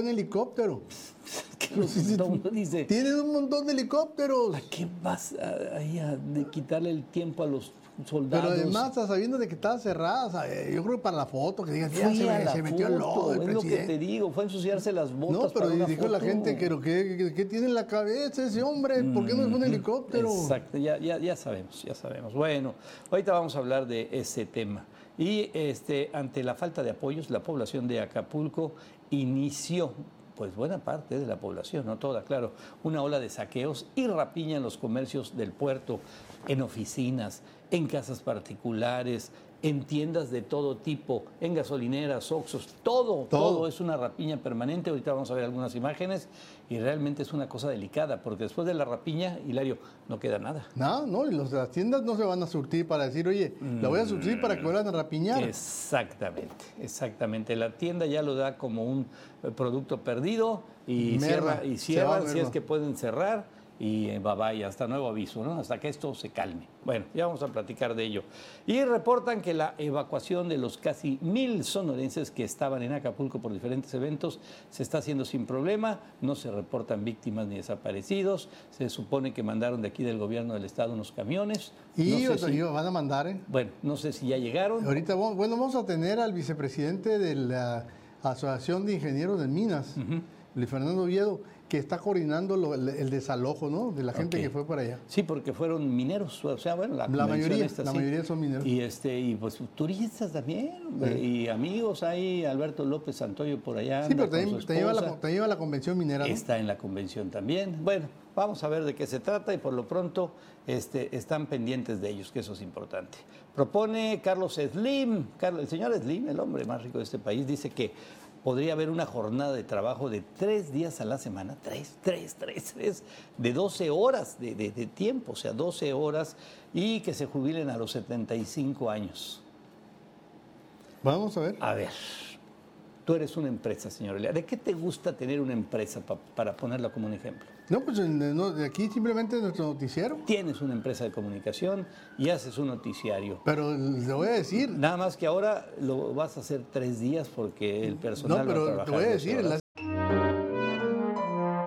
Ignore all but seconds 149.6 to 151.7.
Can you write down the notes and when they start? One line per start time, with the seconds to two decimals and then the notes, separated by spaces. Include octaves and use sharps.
149.77 F#2 D#4 E7
150.10 G3 D4
150.47 B2 A3 B4
150.80 G#3 A#3
151.16 F3 D5 B5